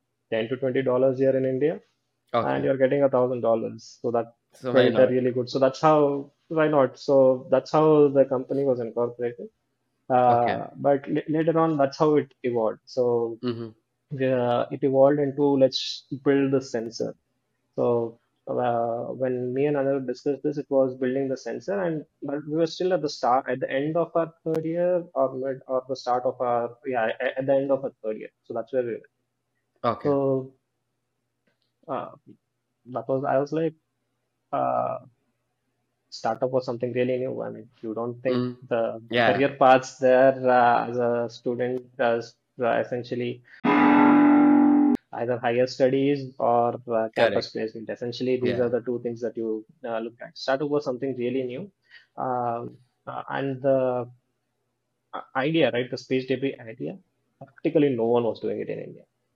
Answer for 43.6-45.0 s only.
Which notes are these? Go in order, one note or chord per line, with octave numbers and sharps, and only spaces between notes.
B3 D4 G#4 G#5 A5 B5